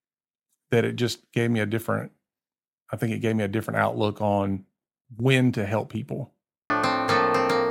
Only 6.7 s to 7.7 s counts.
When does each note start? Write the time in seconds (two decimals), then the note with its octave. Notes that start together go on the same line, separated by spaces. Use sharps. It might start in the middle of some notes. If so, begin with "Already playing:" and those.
Already playing: A2 F3 A3 D4
6.83 C4
7.08 A2 F3 A3 A#3
7.34 C4
7.49 A#3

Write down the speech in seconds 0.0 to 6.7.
that it just gave me a different i think it gave me a different outlook on when to help people.